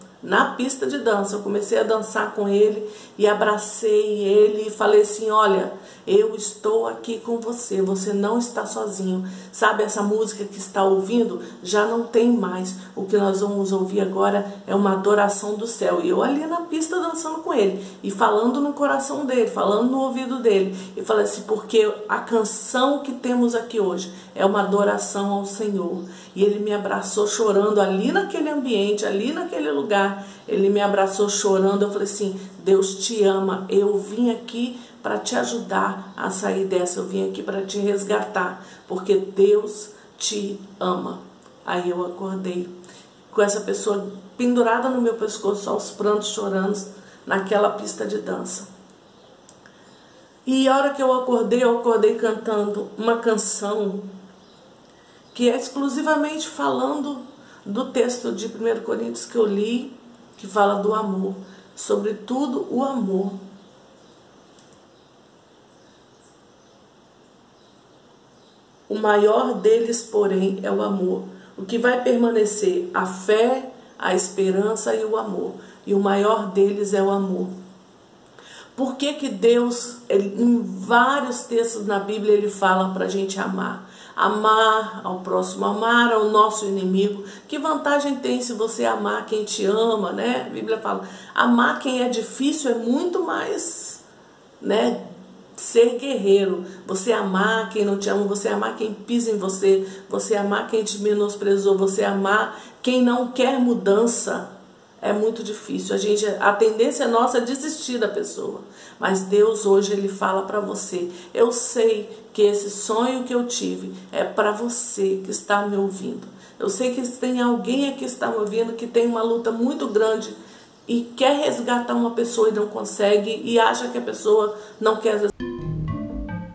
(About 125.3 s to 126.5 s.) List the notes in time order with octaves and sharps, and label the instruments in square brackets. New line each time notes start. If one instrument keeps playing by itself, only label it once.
[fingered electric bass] B3 [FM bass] F4
[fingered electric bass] D1 D#3
[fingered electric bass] G#2 D4 [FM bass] A3
[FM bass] G#1
F3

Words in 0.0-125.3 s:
na pista de dança. Eu comecei a dançar com ele e abracei ele e falei assim: Olha, eu estou aqui com você, você não está sozinho. Sabe, essa música que está ouvindo já não tem mais. O que nós vamos ouvir agora é uma adoração do céu. E eu ali na pista dançando com ele e falando no coração dele, falando no ouvido dele. E falei assim: Porque a canção que temos aqui hoje é uma adoração ao Senhor. E ele me abraçou chorando ali naquele ambiente, ali naquele lugar. Ele me abraçou chorando. Eu falei assim: Deus te ama. Eu vim aqui para te ajudar a sair dessa. Eu vim aqui para te resgatar, porque Deus te ama. Aí eu acordei com essa pessoa pendurada no meu pescoço, aos prantos, chorando, naquela pista de dança. E a hora que eu acordei, eu acordei cantando uma canção que é exclusivamente falando do texto de 1 Coríntios que eu li, que fala do amor, sobretudo o amor. O maior deles, porém, é o amor. O que vai permanecer? A fé, a esperança e o amor. E o maior deles é o amor. Por que, que Deus, ele, em vários textos na Bíblia, ele fala para a gente amar? Amar ao próximo, amar ao nosso inimigo. Que vantagem tem se você amar quem te ama, né? A Bíblia fala, amar quem é difícil é muito mais, né? Ser guerreiro, você amar quem não te ama, você amar quem pisa em você, você amar quem te menosprezou, você amar quem não quer mudança, é muito difícil. A gente, a tendência nossa é desistir da pessoa. Mas Deus hoje ele fala para você: eu sei que esse sonho que eu tive é para você que está me ouvindo. Eu sei que tem alguém aqui que está me ouvindo que tem uma luta muito grande e quer resgatar uma pessoa e não consegue e acha que a pessoa não quer